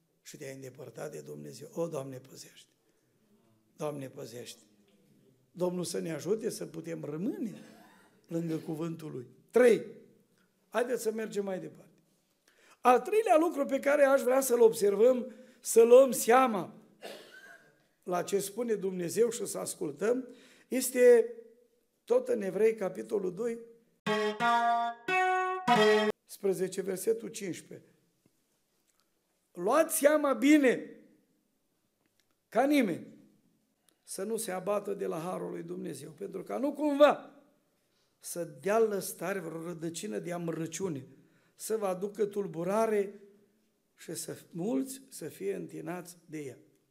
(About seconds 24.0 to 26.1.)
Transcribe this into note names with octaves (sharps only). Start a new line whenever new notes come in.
G#3
A#3
F#4
A#3
G#3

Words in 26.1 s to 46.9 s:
10, versetul 15. Luați seama bine, ca nimeni, să nu se abată de la Harul lui Dumnezeu, pentru ca nu cumva să dea lăstare vreo rădăcină de amărăciune, să vă aducă tulburare și să mulți să fie întinați de ea.